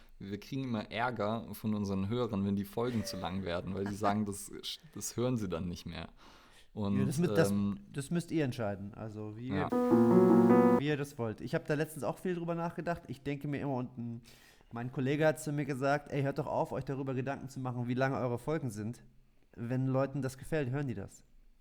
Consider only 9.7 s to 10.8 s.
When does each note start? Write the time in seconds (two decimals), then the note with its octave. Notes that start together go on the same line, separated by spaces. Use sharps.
9.72 B3
9.91 A#2
10.11 F#3
10.30 A#2
10.50 B3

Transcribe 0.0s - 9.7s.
wir kriegen immer Ärger von unseren Hörern, wenn die Folgen zu lang werden, weil die sagen, das, das hören sie dann nicht mehr. Und, ja, das, mit, das, ähm, das, müsst ihr entscheiden, also wie, ja.